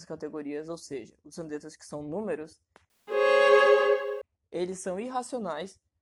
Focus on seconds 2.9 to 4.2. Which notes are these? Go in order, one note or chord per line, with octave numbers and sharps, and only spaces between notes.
G#4 C5 C#5